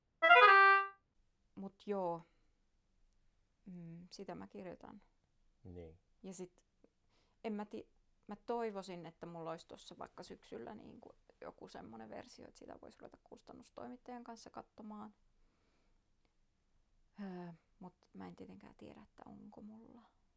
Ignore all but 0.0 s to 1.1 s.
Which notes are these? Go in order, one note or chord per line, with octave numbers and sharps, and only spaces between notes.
E5
F5
B4
G#4
G4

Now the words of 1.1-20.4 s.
mutta joo, Mm, sitä mä kirjoitan. Niin. Ja sit, en mä, ti- mä toivoisin, että mulla olisi tuossa vaikka syksyllä niin kuin joku semmoinen versio, että sitä voisi ruveta kustannustoimittajan kanssa katsomaan. Öö, Mutta mä en tietenkään tiedä, että onko mulla.